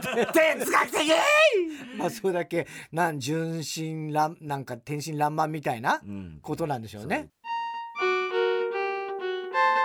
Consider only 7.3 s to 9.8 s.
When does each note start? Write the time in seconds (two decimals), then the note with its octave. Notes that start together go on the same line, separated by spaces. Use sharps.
7.46 A#5
7.96 F#4 D6
8.31 F#4 A#4
8.72 G4
9.20 F#4
9.53 C5 A5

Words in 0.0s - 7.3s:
哲学的まあそれだけ？なん純真らなんか天真爛漫みたいなことなんでしょうね。